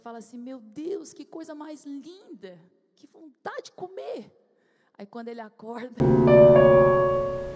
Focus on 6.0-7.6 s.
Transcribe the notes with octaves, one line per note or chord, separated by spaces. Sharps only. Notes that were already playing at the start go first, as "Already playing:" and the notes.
Already playing: D2 C3 F3 A#3
D5
C#5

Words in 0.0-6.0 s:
e fala assim: Meu Deus, que coisa mais linda, que vontade de comer. Aí quando ele acorda,